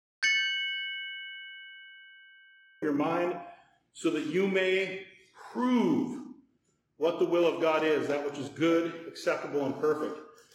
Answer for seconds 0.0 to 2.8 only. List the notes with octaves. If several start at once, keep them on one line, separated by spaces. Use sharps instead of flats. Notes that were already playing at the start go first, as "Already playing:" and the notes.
G6 A6 C#7 F#7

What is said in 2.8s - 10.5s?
your mind, so that you may prove what the will of God is, that which is good, acceptable, and perfect.